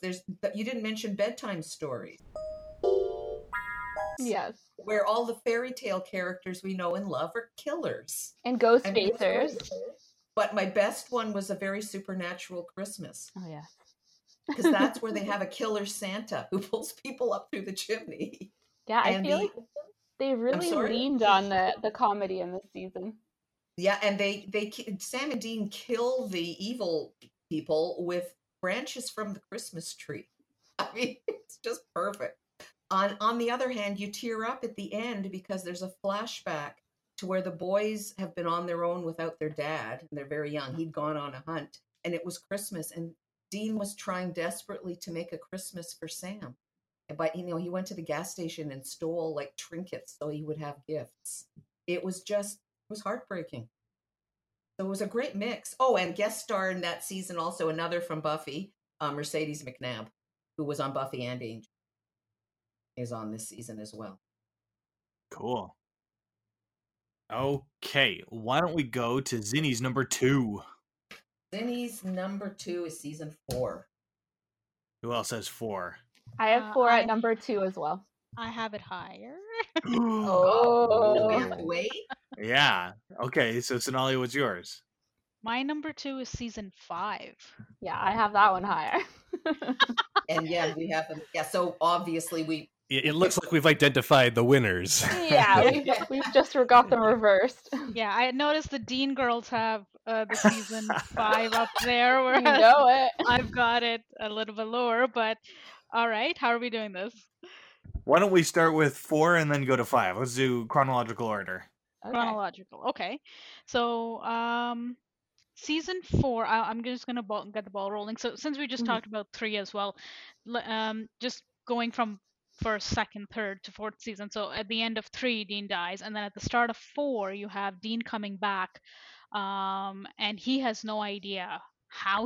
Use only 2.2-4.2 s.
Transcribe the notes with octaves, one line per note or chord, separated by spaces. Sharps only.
D#5
F#4 G4 A4 B4 D5 F5
B5 D#6 F6 G#6 A#6 C7
D#5 G5 G#5 B5 G#6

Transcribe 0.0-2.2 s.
There's you didn't mention bedtime stories.